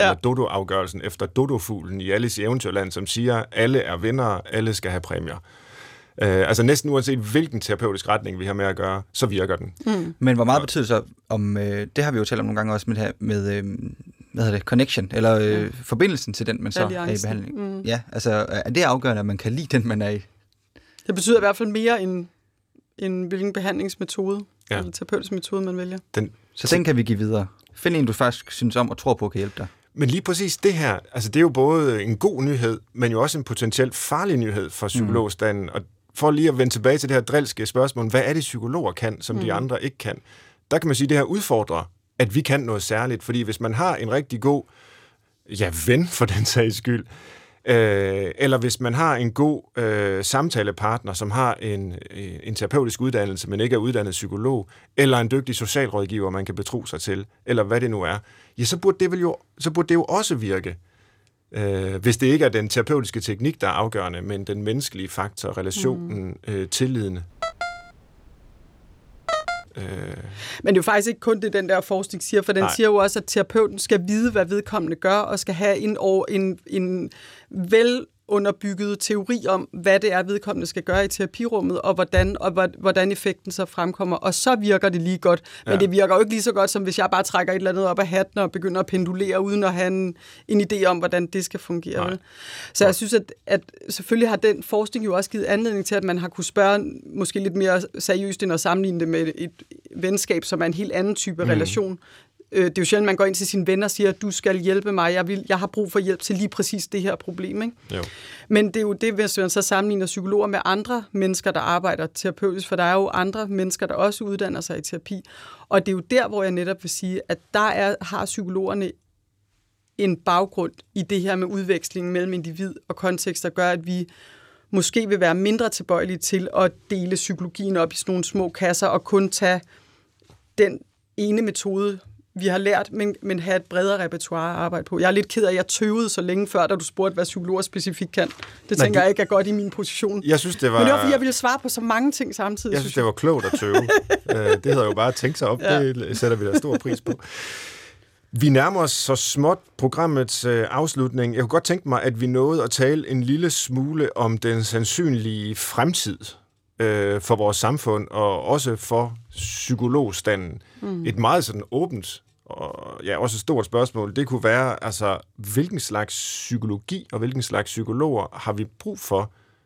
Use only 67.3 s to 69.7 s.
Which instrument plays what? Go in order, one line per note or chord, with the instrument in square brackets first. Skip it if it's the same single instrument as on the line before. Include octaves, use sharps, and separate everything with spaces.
[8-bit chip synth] E5
F5
E5
D#5
F5